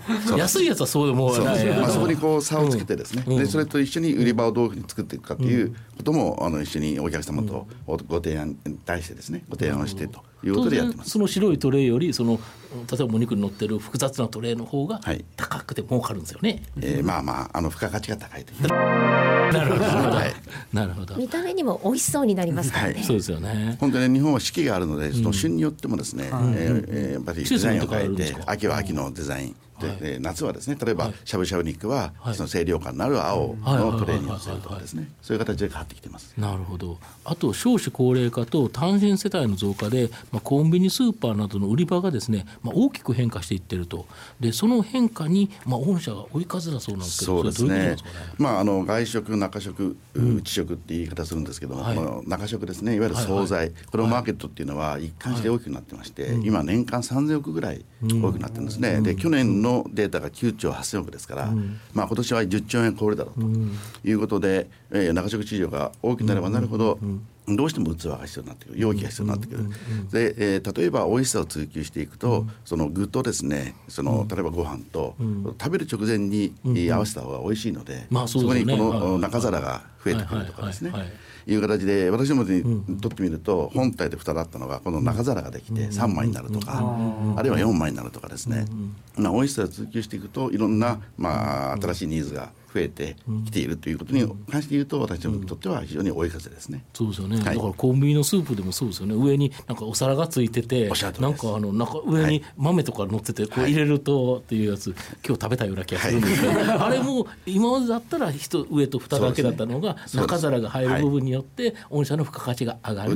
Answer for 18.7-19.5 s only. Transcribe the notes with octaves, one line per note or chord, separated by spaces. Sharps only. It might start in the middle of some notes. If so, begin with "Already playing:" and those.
Already playing: C3 F3 A#3 C5 D#5
A#4 D5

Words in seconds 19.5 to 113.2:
なるほど、はい、なるほど。見た目にも美味しそうになりますからね、はい、そうですよね。本当に日本は四季があるのでその旬によってもですね、うん、えー、やっぱりデザインを変えて秋は秋のデザイン。で、はい、夏はですね例えばしゃぶしゃぶ肉は、その清涼感のある青のトレーに乗せるとかですね。そういう形で変わってきてます。なるほど。あと少子高齢化と単身世帯の増加で、まあ、コンビニスーパーなどの売り場がですね、まあ、大きく変化していってると。でその変化に、まあ、御社が追い風だそうなんですけどそうですね、ね、まあ、あの外食中食内食って言い方するんですけども、うん、この中食ですねいわゆる惣菜、はい。はい、このマーケットっていうのは一貫して大きくなってまして、はい、今年間3000億ぐらい大きくなってるんですね、うん、で去年のデータが9兆8000億ですから、うん、まあ今年は10兆円超えるだろうということで、えー、中食市場が大きくなればなるほど、どうしても器が必要になってくる容器が必要になってくる、で、えー、例えば美味しさを追求していくと、うん、その具とですねその例えばご飯と、うん、食べる直前に合わせた方が美味しいので、まあそでね、そこにこの中皿が増えてくるとかですね。いう形で私どもにとってみると、本体で2だったのがこの中皿ができて3枚になるとか、あるいは4枚になるとかですね、まあ、美味しさを追求していくといろんな、まあ、新しいニーズが増えてきているということに関して言うと、私どもにとっては非常に追い風ですね。そうですよね、はい、だからコンビニのスープでもそうですよね、上になんかお皿がついてて、なんかあのなんか上に豆とか乗ってて、こう入れるとっていうやつ、今日食べたような気がするんですけど、あれも今までだったら人上と蓋だけだったのが、中皿が入る部分によって、御社の付加価値が上がると。